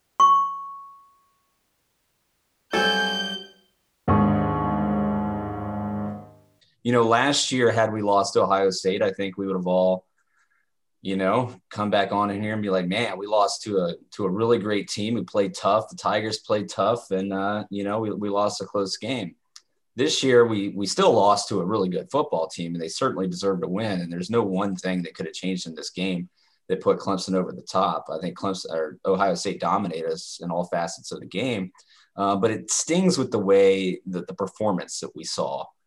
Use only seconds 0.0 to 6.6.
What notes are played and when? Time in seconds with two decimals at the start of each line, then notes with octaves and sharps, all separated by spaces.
0.20 C#6
2.73 G2 F#3 C4 A4 G#5 G6
4.08 G1 D#2 G#2 D4 C#6 D#6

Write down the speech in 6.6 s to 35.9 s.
you know, last year, had we lost Ohio State, I think we would have all, you know, come back on in here and be like, man, we lost to a to a really great team who played tough. The Tigers played tough, and uh, you know, we, we lost a close game. This year, we we still lost to a really good football team, and they certainly deserve to win. And there's no one thing that could have changed in this game that put Clemson over the top. I think Clemson or Ohio State dominated us in all facets of the game, uh, but it stings with the way that the performance that we saw